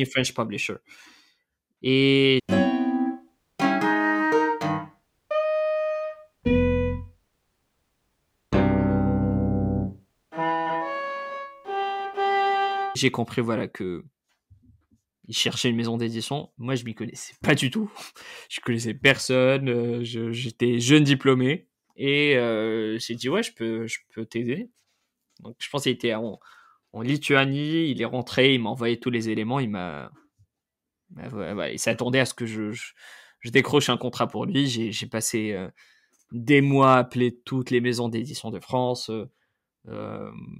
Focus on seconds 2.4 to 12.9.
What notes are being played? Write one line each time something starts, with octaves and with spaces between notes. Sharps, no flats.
B3 C4 E4 C#5 G5
G3 C#4 E4
G#3 D#4
A#4
G2 D#3
D#5
F1 B3 B4
B1 G2 C3
E3
C#5
G4
G4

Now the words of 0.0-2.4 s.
French publisher? Et